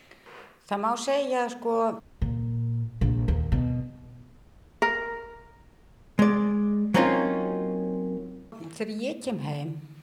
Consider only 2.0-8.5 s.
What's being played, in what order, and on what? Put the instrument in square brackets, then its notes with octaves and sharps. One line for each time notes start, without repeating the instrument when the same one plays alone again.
[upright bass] A#2
A#1 A#2
D#2
B2
[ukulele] A#4
[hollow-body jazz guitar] G#3 D5
F#3 A#3 C4 C#4 D#4 F4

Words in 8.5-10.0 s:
þegar ég kem heim